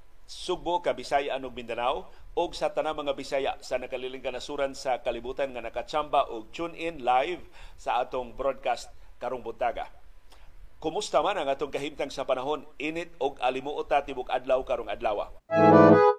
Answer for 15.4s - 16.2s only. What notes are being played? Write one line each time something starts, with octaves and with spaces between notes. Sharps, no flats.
G#2 E3 A3 E5 G#5
B4 D5
G#4 B4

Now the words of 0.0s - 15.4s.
Sugbo, Kabisaya ug Mindanao og sa tanang mga Bisaya sa nakaliling kanasuran sa kalibutan nga nakatsamba og tune in live sa atong broadcast karong buntaga. Kumusta man ang atong kahimtang sa panahon, init og alimuot ta tibok adlaw karong adlaw.